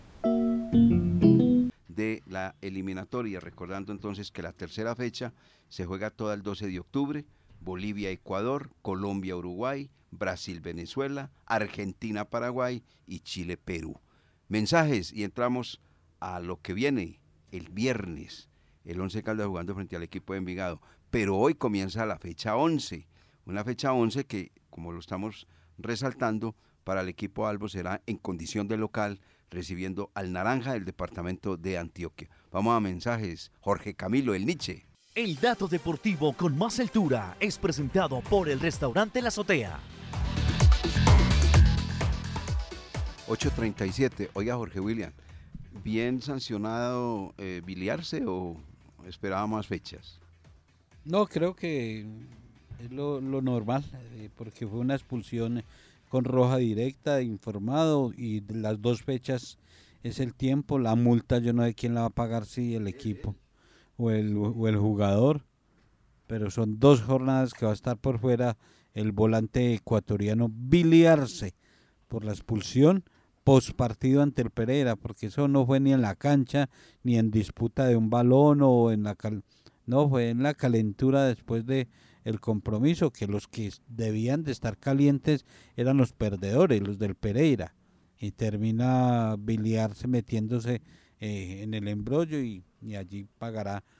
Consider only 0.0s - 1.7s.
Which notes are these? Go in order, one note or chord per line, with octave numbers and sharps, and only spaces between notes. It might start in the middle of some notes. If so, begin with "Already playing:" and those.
A#3 F#4 E5
F#1 A#2 A#3
G1 F#2 F3
C3 F3 G#3 C4 E4
G#1 B3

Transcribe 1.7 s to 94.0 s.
de la eliminatoria, recordando entonces que la tercera fecha se juega toda el 12 de octubre, Bolivia-Ecuador, Colombia-Uruguay, Brasil-Venezuela, Argentina-Paraguay y Chile-Perú. Mensajes y entramos a lo que viene el viernes. El 11 Caldas jugando frente al equipo de Envigado. Pero hoy comienza la fecha 11. Una fecha 11 que, como lo estamos resaltando, para el equipo Albo será en condición de local recibiendo al Naranja del departamento de Antioquia. Vamos a mensajes. Jorge Camilo, el Nietzsche. El dato deportivo con más altura es presentado por el restaurante La Azotea. 8.37. Oiga, Jorge William, ¿bien sancionado eh, biliarse o esperaba más fechas? No, creo que es lo, normal, eh, porque fue una expulsión con roja directa, informado, y las dos fechas es el tiempo. La multa yo no sé quién la va a pagar, si el equipo o el, o el jugador, pero son dos jornadas que va a estar por fuera el volante ecuatoriano biliarse por la expulsión post partido ante el Pereira, porque eso no fue ni en la cancha, ni en disputa de un balón o en la no fue en la calentura después de el compromiso que los que debían de estar calientes eran los perdedores, los del Pereira y termina biliarse metiéndose eh, en el embrollo y, allí pagará